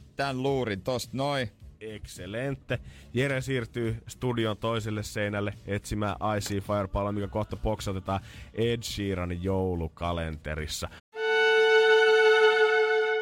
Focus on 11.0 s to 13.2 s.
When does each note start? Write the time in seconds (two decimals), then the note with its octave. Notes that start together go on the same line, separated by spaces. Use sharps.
11.16 A4 F#5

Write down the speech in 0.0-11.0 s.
tän luurin tosta noin? Excelente. Jere siirtyy studion toiselle seinälle etsimään IC Firepalloa, mikä kohta boksautetaan Ed Sheeranin joulukalenterissa.